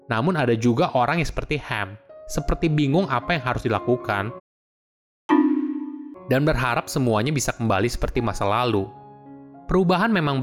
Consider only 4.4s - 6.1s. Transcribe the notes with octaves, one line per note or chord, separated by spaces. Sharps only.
C4 D4 D#4 F4 A5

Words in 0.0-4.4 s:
Namun ada juga orang yang seperti Ham, seperti bingung apa yang harus dilakukan